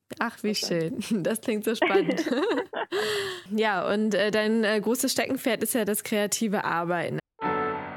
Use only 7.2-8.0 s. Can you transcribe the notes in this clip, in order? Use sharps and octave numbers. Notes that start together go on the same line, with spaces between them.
G1 F2 D3 F#3 B3 A4